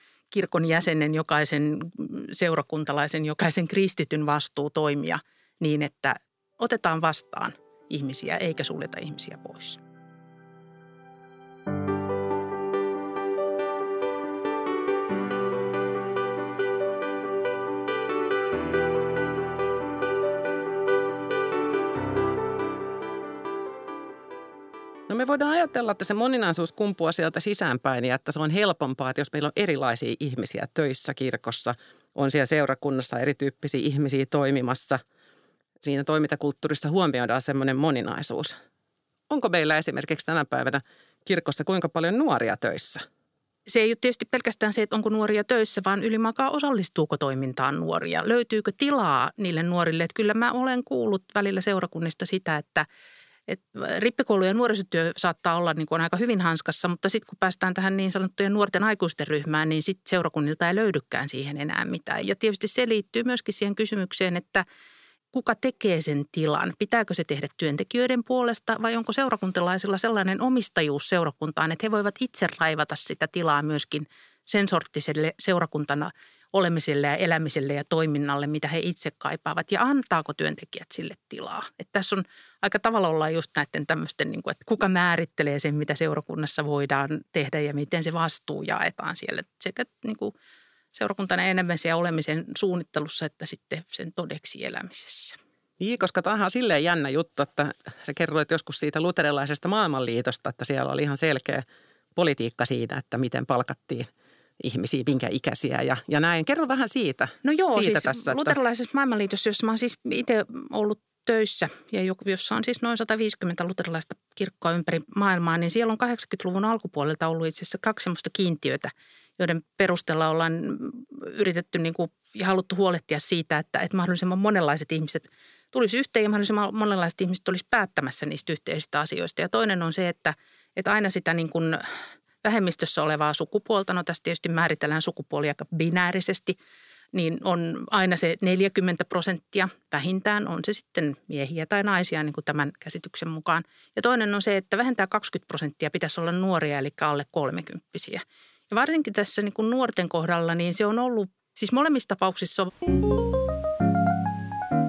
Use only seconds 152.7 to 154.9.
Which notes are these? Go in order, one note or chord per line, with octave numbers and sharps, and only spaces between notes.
F4
C#2 C3 F#3 C#4 F#4
G#4
C5
A#4
C5
D#5
D#5
G#2 F3 G#3 C#4 F5
F5
F5
F#5
G#5
G#5
F#5
D#3 A#3 C#4 F5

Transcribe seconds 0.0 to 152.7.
kirkon jäsenen, jokaisen seurakuntalaisen, jokaisen kristityn vastuu toimia niin, että otetaan vastaan ihmisiä eikä suljeta ihmisiä pois. Voidaan ajatella, että se moninaisuus kumpuaa sieltä sisäänpäin ja että se on helpompaa, että jos meillä on erilaisia ihmisiä töissä kirkossa, on siellä seurakunnassa erityyppisiä ihmisiä toimimassa. Siinä toimintakulttuurissa huomioidaan semmoinen moninaisuus. Onko meillä esimerkiksi tänä päivänä kirkossa kuinka paljon nuoria töissä? Se ei ole tietysti pelkästään se, että onko nuoria töissä, vaan ylimakaa osallistuuko toimintaan nuoria. Löytyykö tilaa niille nuorille? Että kyllä mä olen kuullut välillä seurakunnista sitä, että et rippikoulu ja nuorisotyö saattaa olla niin kuin aika hyvin hanskassa, mutta sitten kun päästään tähän niin sanottujen nuorten aikuisten ryhmään, niin sitten seurakunnilta ei löydykään siihen enää mitään. Ja tietysti se liittyy myöskin siihen kysymykseen, että kuka tekee sen tilan? Pitääkö se tehdä työntekijöiden puolesta vai onko seurakuntalaisilla sellainen omistajuus seurakuntaan, että he voivat itse raivata sitä tilaa myöskin sen sorttiselle seurakuntana olemiselle ja elämiselle ja toiminnalle, mitä he itse kaipaavat ja antaako työntekijät sille tilaa. Että tässä on aika tavalla olla just näiden tämmöisten, niin kuin, että kuka määrittelee sen, mitä seurakunnassa voidaan tehdä ja miten se vastuu jaetaan siellä sekä niin kuin seurakuntana enemmän siellä olemisen suunnittelussa että sitten sen todeksi elämisessä. Niin, koska tämä on silleen jännä juttu, että sä kerroit joskus siitä luterilaisesta maailmanliitosta, että siellä oli ihan selkeä politiikka siitä, että miten palkattiin– ihmisiä, minkä ikäisiä ja, ja näin. Kerro vähän siitä. No joo, siitä siis tässä, luterilaisessa että... maailmanliitossa, jossa mä oon siis itse ollut töissä ja jossa on siis noin 150 luterilaista kirkkoa ympäri maailmaa, niin siellä on 80-luvun alkupuolelta ollut itse asiassa kaksi sellaista kiintiötä, joiden perusteella ollaan yritetty niin kuin, ja haluttu huolehtia siitä, että, että mahdollisimman monenlaiset ihmiset tulisi yhteen ja mahdollisimman monenlaiset ihmiset olisi päättämässä niistä yhteisistä asioista. Ja toinen on se, että, että aina sitä niin kuin vähemmistössä olevaa sukupuolta, no tässä tietysti määritellään sukupuoli aika binäärisesti, niin on aina se 40 prosenttia vähintään, on se sitten miehiä tai naisia niin kuin tämän käsityksen mukaan. Ja toinen on se, että vähintään 20 prosenttia pitäisi olla nuoria, eli alle kolmekymppisiä. Ja varsinkin tässä niin kuin nuorten kohdalla, niin se on ollut, siis molemmissa tapauksissa on